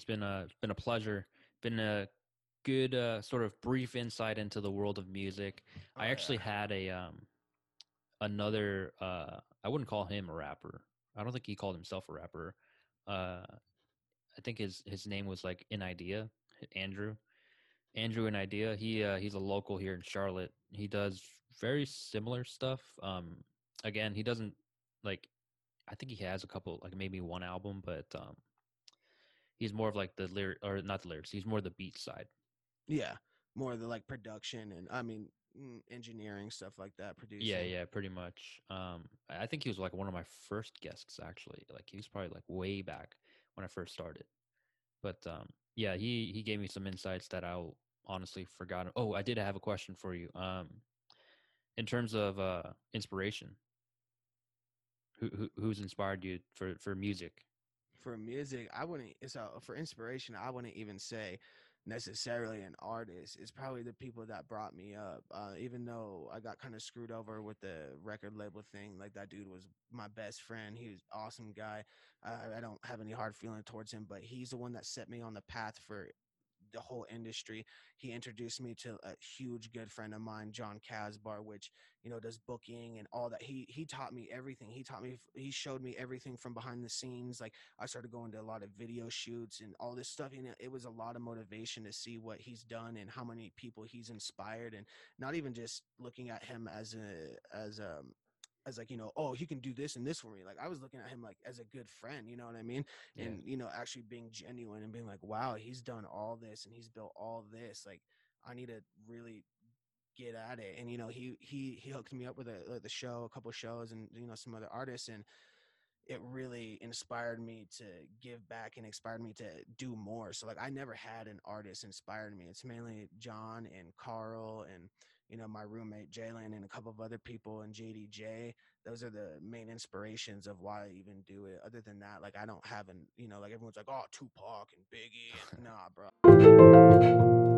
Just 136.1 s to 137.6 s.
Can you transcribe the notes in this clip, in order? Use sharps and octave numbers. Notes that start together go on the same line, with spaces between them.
F4
A2 E3 G4
A4
A2 E3 C5
F5
A#2
A#2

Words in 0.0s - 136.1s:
been a it's been a pleasure. Been a good uh, sort of brief insight into the world of music. I Oh, actually yeah. had a um another uh I wouldn't call him a rapper. I don't think he called himself a rapper. Uh I think his his name was like in idea, Andrew. Andrew an idea. He uh he's a local here in Charlotte. He does very similar stuff. Um again, he doesn't like I think he has a couple like maybe one album, but um he's more of like the lyric or not the lyrics, he's more the beat side. Yeah, more of the like production and I mean mm, engineering stuff like that. Producing. Yeah, yeah, pretty much. Um, I I think he was like one of my first guests actually. Like he was probably like way back when I first started. But um, yeah, he he gave me some insights that I'll honestly forgotten. Oh, I did have a question for you. Um, in terms of uh inspiration, who, who who's inspired you for for music? For music, I wouldn't. So for inspiration, I wouldn't even say necessarily an artist. It's probably the people that brought me up. Uh, even though I got kind of screwed over with the record label thing, like that dude was my best friend. He was awesome guy. Uh, I don't have any hard feeling towards him, but he's the one that set me on the path for the whole industry. He introduced me to a huge good friend of mine, John Casbar, which you know does booking and all that. He he taught me everything. He taught me he showed me everything from behind the scenes. Like I started going to a lot of video shoots and all this stuff. And it was a lot of motivation to see what he's done and how many people he's inspired, and not even just looking at him as a as a as like you know oh he can do this and this for me like i was looking at him like as a good friend you know what i mean yeah. and you know actually being genuine and being like wow he's done all this and he's built all this like i need to really get at it and you know he he he hooked me up with a, uh, the show a couple shows and you know some other artists and it really inspired me to give back and inspired me to do more. So like I never had an artist inspired me. It's mainly John and Carl and you know my roommate Jalen and a couple of other people and JDJ. Those are the main inspirations of why I even do it. Other than that, like I don't have an you know like everyone's like oh Tupac and Biggie. And, nah, bro,